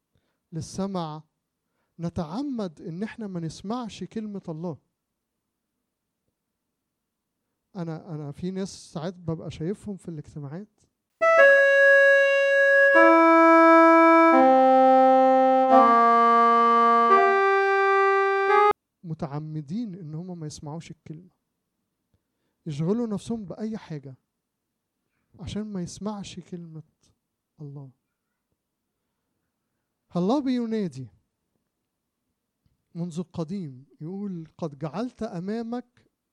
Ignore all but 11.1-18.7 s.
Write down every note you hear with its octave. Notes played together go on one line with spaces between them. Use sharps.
E5
C#5
E4
C4
A#3
G4
G#4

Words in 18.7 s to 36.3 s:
متعمدين إن هم ما يسمعوش الكلمة. يشغلوا نفسهم بأي حاجة عشان ما يسمعش كلمة الله. الله بينادي منذ القديم يقول قد جعلت أمامك